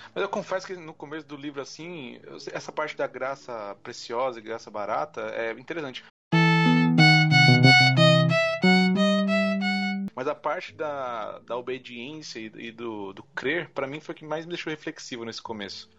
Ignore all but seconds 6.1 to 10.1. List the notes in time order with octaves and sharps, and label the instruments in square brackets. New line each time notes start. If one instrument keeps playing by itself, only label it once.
[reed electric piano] E3 [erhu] A4
[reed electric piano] B3
[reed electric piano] D#3 [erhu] F#5
[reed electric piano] C3 [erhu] F#5
[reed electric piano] B2
[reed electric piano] C3 [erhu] F#5
[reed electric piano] C3
[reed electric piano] E3 [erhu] D#5
[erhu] E5
[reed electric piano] F#3 [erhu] F#5
[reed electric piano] G3 [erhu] D#5
[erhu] E5
F#5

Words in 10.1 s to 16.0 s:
Mas a parte da, da obediência e, do, do crer, pra mim, foi o que mais me deixou reflexivo nesse começo.